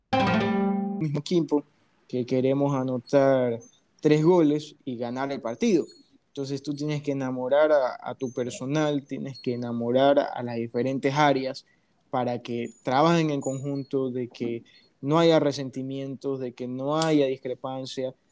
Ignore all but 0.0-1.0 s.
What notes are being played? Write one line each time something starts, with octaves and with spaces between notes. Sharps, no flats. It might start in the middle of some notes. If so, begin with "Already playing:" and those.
C4
G3
F3
A3
G3